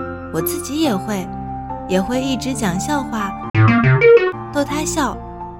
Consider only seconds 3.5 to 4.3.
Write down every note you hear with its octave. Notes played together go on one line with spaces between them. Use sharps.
A2
A#3
C3
A#4
F#4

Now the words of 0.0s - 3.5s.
我自己也会，也会一直讲笑话